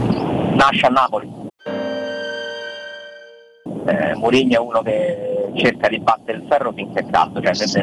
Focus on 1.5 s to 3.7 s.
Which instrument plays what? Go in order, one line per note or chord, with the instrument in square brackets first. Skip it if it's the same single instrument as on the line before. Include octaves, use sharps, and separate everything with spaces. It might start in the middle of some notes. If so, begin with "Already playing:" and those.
[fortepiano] A1 G2 C4 [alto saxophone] A#4 [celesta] D5 [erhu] G6